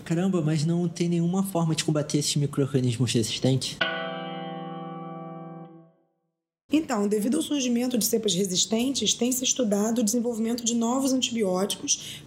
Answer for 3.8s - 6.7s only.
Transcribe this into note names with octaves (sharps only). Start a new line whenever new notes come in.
E3 F#3 C4 E5 F#6